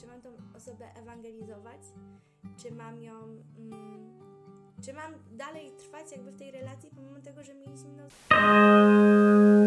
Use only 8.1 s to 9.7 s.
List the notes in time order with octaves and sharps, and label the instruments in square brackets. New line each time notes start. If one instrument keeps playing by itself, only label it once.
[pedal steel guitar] G#3 C5 D#5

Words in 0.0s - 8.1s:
Czy mam tą osobę ewangelizować, czy mam ją. Czy mam dalej trwać jakby w tej relacji, pomimo tego, że mieliśmy no,